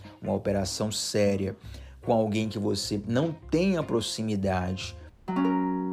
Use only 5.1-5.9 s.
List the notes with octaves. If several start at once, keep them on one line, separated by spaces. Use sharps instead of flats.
F#3
C#4
A#4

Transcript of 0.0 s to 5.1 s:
uma operação séria, com alguém que você não tenha proximidade,